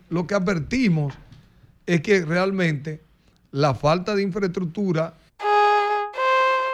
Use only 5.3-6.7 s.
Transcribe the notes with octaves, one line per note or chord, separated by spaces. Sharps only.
G#4
C5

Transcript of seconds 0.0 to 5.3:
lo que advertimos es que realmente la falta de infraestructura